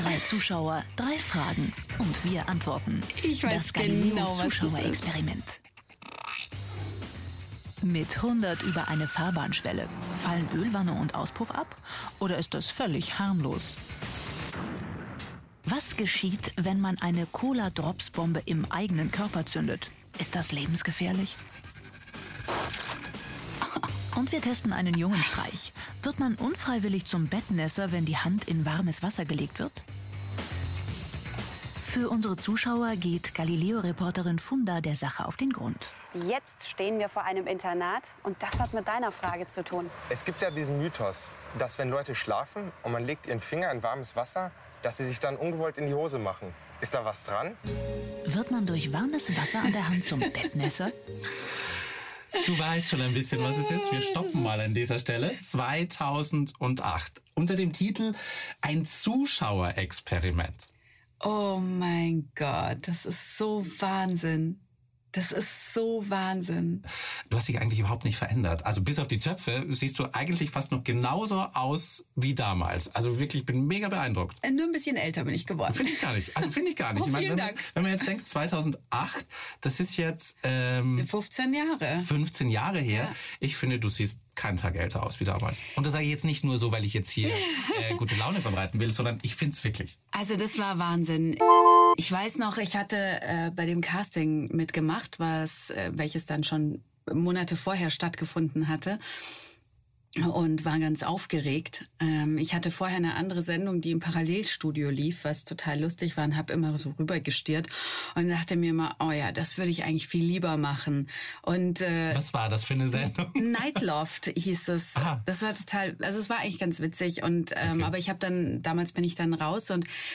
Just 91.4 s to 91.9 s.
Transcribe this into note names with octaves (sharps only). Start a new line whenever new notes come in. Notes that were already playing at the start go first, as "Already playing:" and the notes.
Already playing: F4 A4
C6
C6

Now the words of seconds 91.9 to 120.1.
Ich weiß noch, ich hatte äh, bei dem Casting mitgemacht, was äh, welches dann schon Monate vorher stattgefunden hatte und war ganz aufgeregt. Ähm, ich hatte vorher eine andere Sendung, die im Parallelstudio lief, was total lustig war und habe immer so rübergestiert und dachte mir immer, oh ja, das würde ich eigentlich viel lieber machen. Und äh, was war das für eine Sendung? Nightloft hieß es. Aha. Das war total, also es war eigentlich ganz witzig und ähm, okay. aber ich habe dann damals bin ich dann raus und